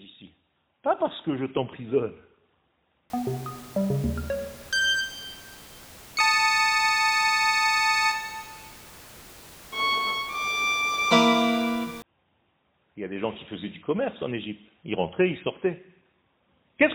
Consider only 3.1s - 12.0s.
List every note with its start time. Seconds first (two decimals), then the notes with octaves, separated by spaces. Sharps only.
3.13 B3
3.27 C3
3.46 D#6
3.76 G3
3.90 C#3
4.04 D#2
4.17 F6
4.30 C#5
4.73 G6
6.17 A5 D#6 C#7
9.74 C#6
10.33 D6
11.11 A#3 E4 B4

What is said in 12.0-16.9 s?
Il y a des gens qui faisaient du commerce en Égypte. Ils rentraient, ils sortaient. Qu'est-ce